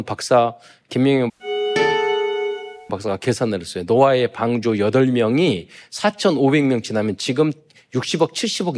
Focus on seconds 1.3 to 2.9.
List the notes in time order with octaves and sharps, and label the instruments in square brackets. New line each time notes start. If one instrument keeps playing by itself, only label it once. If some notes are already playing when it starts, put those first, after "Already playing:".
[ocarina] G#4 [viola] F#5
[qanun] A4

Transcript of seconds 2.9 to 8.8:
박사가 계산을 했어요. 노아의 방주 8명이 4,500명 지나면 지금 60억, 70억